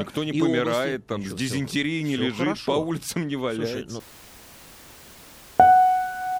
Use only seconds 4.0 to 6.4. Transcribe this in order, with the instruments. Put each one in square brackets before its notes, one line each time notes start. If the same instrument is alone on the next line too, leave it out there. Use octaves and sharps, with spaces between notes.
[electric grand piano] F#5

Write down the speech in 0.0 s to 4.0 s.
Никто не помирает, области. там, Ничего, с дизентерией не лежит, хорошо. по улицам не Слушай, валяется.